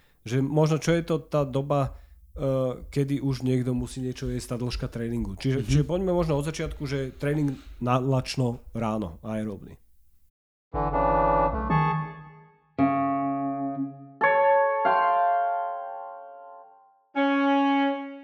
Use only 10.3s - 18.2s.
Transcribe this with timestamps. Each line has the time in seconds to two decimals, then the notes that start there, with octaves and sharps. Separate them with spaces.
10.74 G1 D3 E3
10.92 C#3 E3 D4
11.53 B1 A3
11.70 D#3 G#4 A5 C#6
12.78 C#3
14.21 A4 C#5
14.85 F5 G5 C6
17.16 C#4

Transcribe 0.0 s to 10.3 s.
Že možno čo je to tá doba, uh, kedy už niekto musí niečo jesť, tá dĺžka tréningu. Čiže, mm-hmm. čiže poďme možno od začiatku, že tréning na lačno ráno, aerobný.